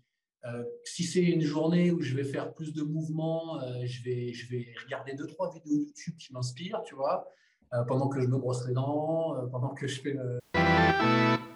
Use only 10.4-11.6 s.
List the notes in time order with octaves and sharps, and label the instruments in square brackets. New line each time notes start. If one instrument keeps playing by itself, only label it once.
[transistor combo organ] F2 E3 G3 B4
B4
A4
G4
B2 A3 E4